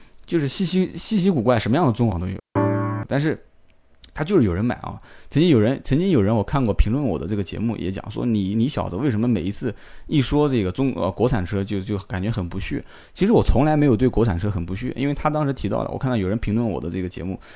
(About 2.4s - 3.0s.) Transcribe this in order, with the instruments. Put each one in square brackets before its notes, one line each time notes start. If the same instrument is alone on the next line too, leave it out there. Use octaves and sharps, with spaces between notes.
[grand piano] A2 G3 D4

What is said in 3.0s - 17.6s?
但是。他就是有人买啊！曾经有人，曾经有人，我看过评论我的这个节目，也讲说你你小子为什么每一次一说这个中呃国产车就就感觉很不屑？其实我从来没有对国产车很不屑，因为他当时提到了，我看到有人评论我的这个节目，